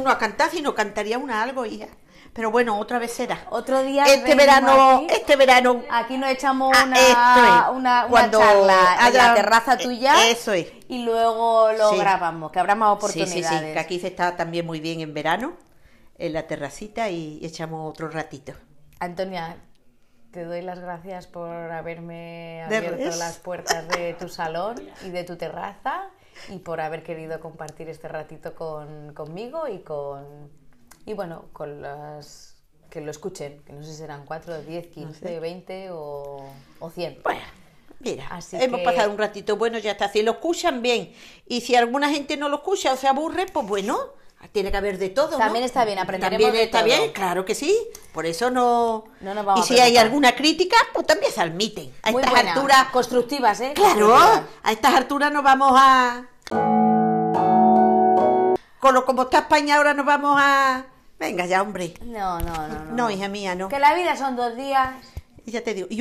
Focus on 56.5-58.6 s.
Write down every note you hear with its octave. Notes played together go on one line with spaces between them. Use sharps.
A2 E3 F#5
A2 F#3 A5
F#5
B2 F#3 C#5